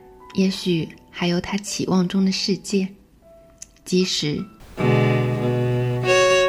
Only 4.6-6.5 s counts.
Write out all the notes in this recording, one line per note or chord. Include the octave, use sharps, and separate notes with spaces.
B2 D3 G#3
B2
F#4 C#5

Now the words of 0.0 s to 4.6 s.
也许还有他期望中的世界，即使